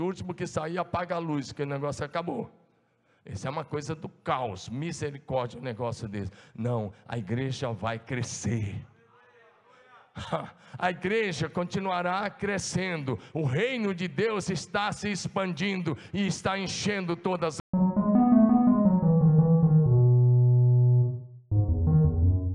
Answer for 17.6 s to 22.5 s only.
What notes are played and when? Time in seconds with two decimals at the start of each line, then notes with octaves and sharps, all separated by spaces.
17.73 F#3
17.96 G#3
18.15 B3
18.32 A3
18.49 B3
18.67 G#3
18.85 F#3
19.02 E3
19.21 D#3
19.38 E3
19.63 D#3
19.86 B2
21.51 G#2
21.68 E2
21.87 D#3
22.04 E2
22.22 F#2